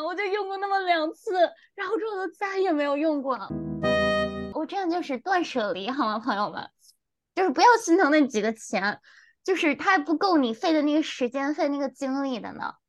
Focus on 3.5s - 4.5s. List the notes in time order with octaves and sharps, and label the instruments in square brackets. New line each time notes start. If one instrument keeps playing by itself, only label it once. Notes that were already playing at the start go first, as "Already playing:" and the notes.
Already playing: [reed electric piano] D#2 D#3 G#3 B3 E4
[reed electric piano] E2 C#3 G3 B3 G4 [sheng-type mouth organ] D#5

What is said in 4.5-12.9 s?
我这样就是断舍离，好吗，朋友们？就是不要心疼那几个钱，就是它还不够你费的那个时间费那个精力的呢。